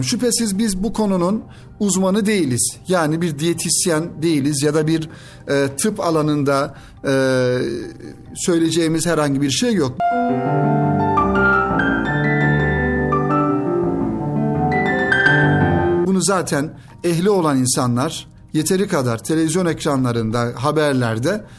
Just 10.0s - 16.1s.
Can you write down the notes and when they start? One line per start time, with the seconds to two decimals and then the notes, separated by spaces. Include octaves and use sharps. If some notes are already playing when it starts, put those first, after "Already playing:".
Already playing: F5
10.11 B3
10.29 C3
10.45 D3
10.64 A3
10.82 G2
10.99 G3 A5
11.17 C2 D6
11.35 C3 F6
11.53 G3 E6
11.70 A1
11.79 G6
11.88 A2
12.05 D3 A6
12.24 A3 B6
12.41 D2 A6
12.58 G3 A6
12.77 B3
12.95 D3
13.12 G3 D6
13.29 D4 E6
13.48 C3
13.66 F3
13.83 A1
14.01 A2
14.19 D3
14.36 A3
14.55 E2
14.72 G3 B6
14.86 A6
14.90 C4
14.99 A6
15.08 C3 G6
15.26 D3 G6
15.43 G1
15.60 F2
15.78 F3